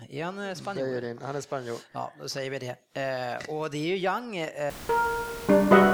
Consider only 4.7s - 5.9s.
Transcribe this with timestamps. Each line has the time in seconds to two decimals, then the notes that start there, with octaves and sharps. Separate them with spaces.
4.89 A#4
5.49 G3 D4
5.71 G3 F#4 B4 D#5 E5 F#5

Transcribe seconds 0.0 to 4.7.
Är han eh, spanjor? Beijerin, han är spanjor. Ja, då säger vi det. Och det är ju Young